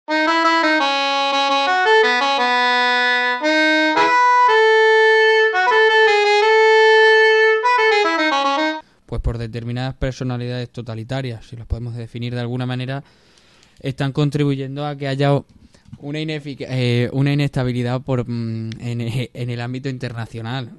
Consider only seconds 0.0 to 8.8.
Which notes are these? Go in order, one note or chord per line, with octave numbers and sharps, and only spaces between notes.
D#4
E4
E4
D#4
C#4
C#4
C#4
F#4
A4
B3
C#4
B3
D#4
E4 G#4 B4
A4
F#4
B4
A4
A4
G#4
G#4
A4
B4
A4
G#4
E4
D#4
C#4
C#4
D#4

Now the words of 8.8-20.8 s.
pues por determinadas personalidades totalitarias, si las podemos definir de alguna manera, están contribuyendo a que haya una, eh, una inestabilidad por, mm, en, el ámbito internacional.